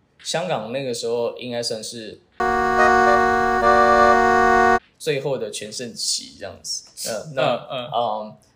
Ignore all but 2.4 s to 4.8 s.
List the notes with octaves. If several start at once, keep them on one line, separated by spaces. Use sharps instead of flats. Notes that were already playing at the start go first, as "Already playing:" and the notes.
Already playing: A#3 F#4
D#5
D5
A#3 F#4 D5